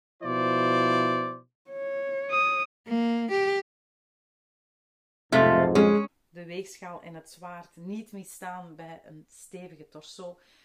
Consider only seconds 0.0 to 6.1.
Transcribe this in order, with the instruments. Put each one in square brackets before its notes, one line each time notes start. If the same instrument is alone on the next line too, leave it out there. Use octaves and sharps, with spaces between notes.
[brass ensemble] B2 F3 E4 C5 D5
[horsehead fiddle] C#5
[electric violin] D#6
[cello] A#3
G4
[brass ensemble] B1 F2 G#2 [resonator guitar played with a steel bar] C3 F3 A3
[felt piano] G#3 [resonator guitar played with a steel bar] C#4